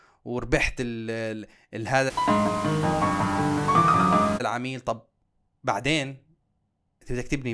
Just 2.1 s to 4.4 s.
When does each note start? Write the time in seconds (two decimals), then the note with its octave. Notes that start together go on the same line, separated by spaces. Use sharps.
2.17 B5
2.28 G#2 C6
2.46 G#2
2.64 D#3
2.83 F2
3.02 G2 C#6
3.20 G2
3.38 D3
3.57 D3
3.68 C#6
3.75 E3 D6
3.88 D#6
3.94 F#2 D6
4.00 D#6
4.11 G#2 D6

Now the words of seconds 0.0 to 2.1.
وربحت ال... ال... هذا